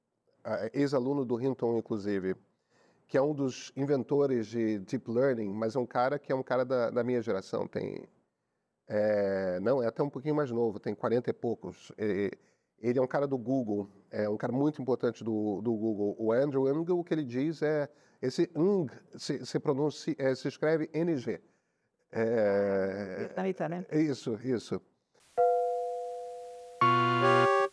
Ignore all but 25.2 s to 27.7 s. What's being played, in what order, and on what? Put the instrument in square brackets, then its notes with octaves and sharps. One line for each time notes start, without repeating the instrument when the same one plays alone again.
[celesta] B4 F5
[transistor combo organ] B2 F4 [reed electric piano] C#6
[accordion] G4 C#5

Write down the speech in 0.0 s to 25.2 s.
é ex-aluno do Hinton, inclusive, que é um dos inventores de deep learning, mas é um cara que é um cara da, da minha geração, tem é, não é até um pouquinho mais novo, tem 40 e poucos. Ele, ele é um cara do Google, é um cara muito importante do, do Google. O Andrew Ng, o que ele diz é esse Ng se, se pronuncia, é, se escreve NG. É, Vietnamita, né? Isso, isso.